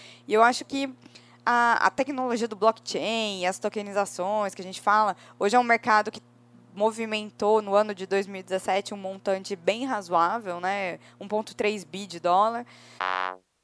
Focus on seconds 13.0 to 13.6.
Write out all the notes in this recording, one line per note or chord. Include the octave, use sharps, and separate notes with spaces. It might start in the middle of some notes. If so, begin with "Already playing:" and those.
Already playing: F#2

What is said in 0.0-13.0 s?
E eu acho que a, a tecnologia do blockchain, as tokenizações que a gente fala, hoje é um mercado que movimentou no ano de 2017 um montante bem razoável, né? 1,3 bi de dólar.